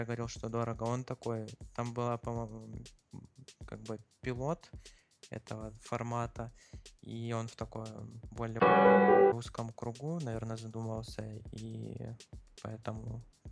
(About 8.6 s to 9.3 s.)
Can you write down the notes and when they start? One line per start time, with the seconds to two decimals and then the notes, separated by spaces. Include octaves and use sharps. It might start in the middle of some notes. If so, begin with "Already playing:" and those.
8.61 G3 C#4 F#4 B4
8.85 B4
9.08 G4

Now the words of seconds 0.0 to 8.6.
говорил, что дорого, он такой, там была, по-моему, как бы пилот этого формата, и он в таком более